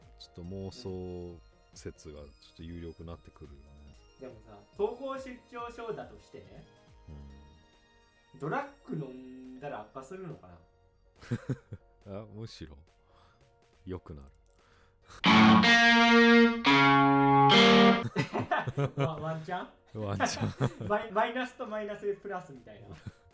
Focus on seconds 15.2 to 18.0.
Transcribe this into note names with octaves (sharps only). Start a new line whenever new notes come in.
F#2 A2
A#3
C#3
G3 A#3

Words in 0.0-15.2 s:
ちょっと妄想説がちょっと有力になってくるよね、でもさ統合失調症だとしてねドラッグ飲んだら悪化するのかな？うん、あむしろ良くなる。